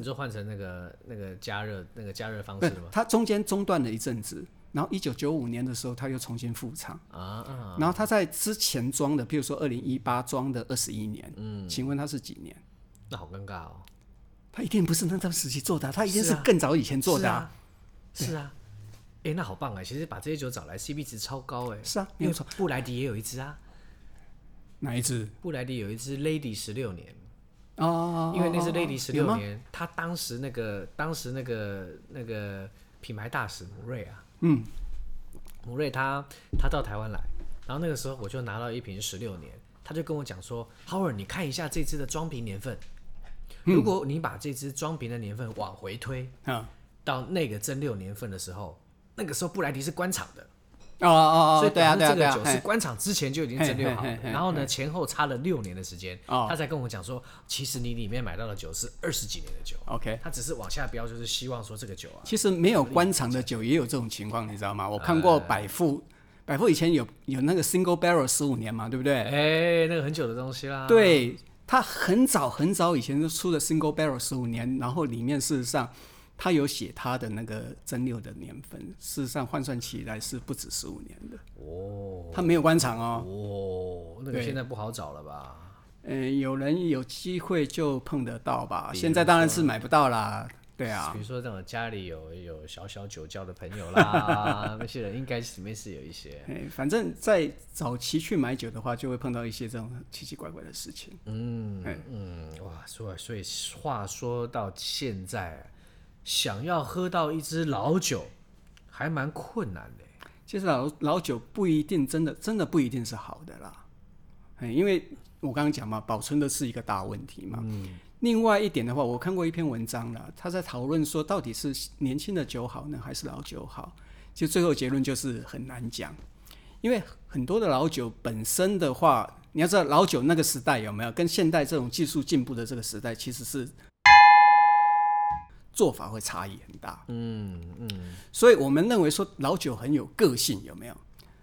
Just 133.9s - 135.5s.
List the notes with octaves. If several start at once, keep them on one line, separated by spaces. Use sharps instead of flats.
G#5 B5 A6 C7